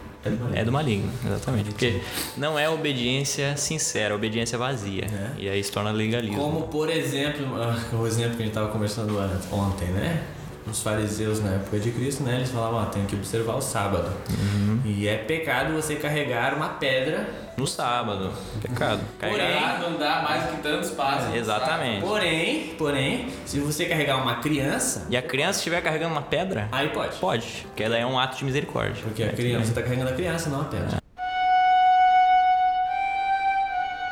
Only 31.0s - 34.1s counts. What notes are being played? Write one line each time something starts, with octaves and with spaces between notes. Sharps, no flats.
F#5
G5
F#5